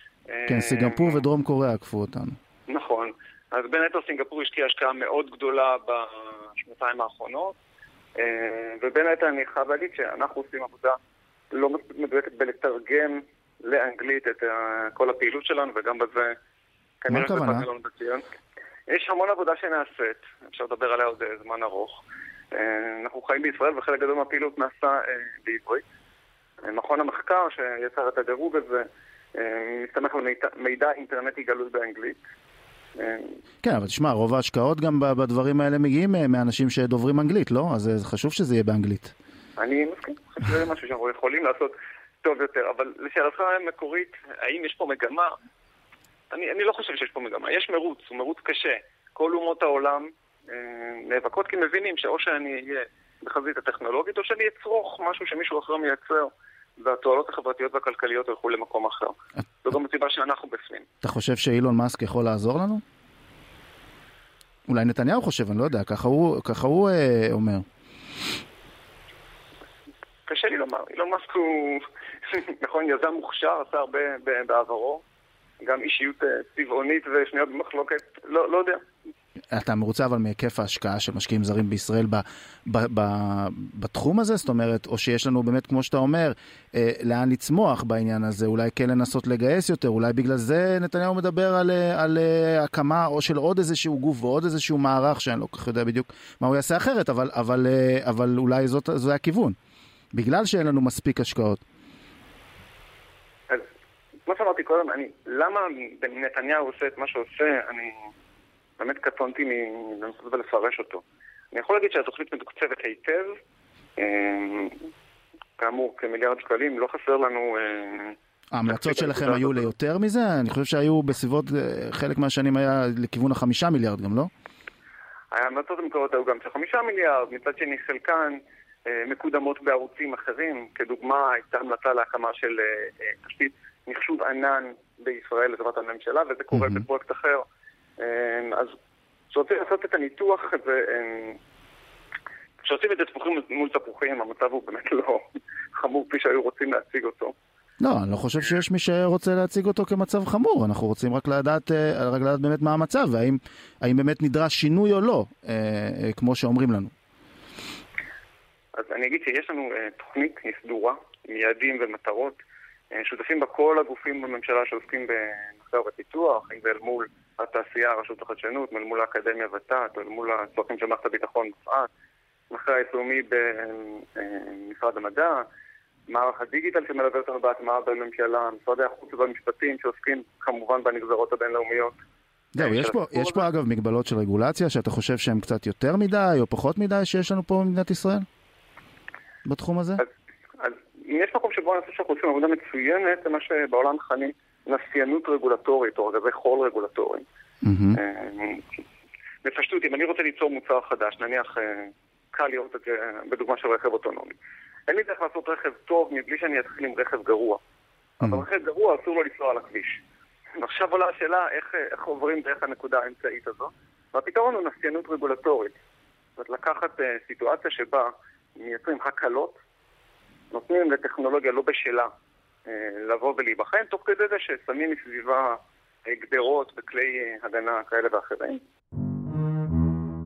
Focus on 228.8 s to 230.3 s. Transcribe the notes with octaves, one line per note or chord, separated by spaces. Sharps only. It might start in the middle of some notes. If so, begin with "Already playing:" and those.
G1
D#3
E2